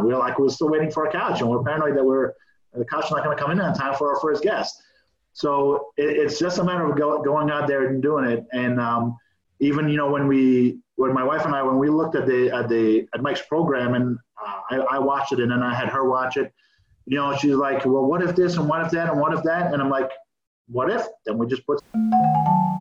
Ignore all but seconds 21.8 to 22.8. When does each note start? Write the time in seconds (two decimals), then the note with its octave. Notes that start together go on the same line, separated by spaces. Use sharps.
21.94 A3
22.12 F#5
22.20 D#3 G5
22.35 G#5
22.46 F#3 A5